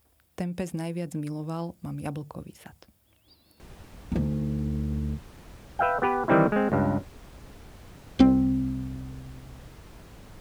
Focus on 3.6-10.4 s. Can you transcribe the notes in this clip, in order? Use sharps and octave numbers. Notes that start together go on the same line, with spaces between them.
D2 D#4
B4 E5 F5 G5
B3 G4 B4
D#3 E3 G3 C4 D#4 E4
G#3 C4
C#2 G2
C2 C4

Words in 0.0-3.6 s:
ten pes najviac miloval, mám jablkový sad.